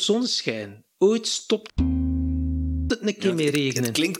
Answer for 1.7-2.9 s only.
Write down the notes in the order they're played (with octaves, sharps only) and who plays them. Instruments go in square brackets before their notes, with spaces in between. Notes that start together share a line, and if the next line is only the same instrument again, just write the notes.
[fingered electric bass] D#2 C4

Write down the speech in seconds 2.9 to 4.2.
het een keer mee regenen. Het klinkt